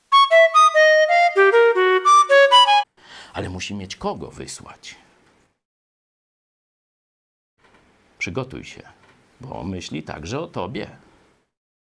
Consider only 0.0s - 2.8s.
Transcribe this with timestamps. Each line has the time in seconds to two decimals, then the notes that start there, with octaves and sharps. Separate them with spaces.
0.12 C#6
0.31 E5
0.54 D#6
0.74 D#5
1.09 F5
1.36 G4
1.52 A#4
1.75 F#4
2.05 D6
2.29 C#5
2.51 B5
2.67 G#5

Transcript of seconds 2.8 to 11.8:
Ale musi mieć kogo wysłać. Przygotuj się, bo myśli także o tobie.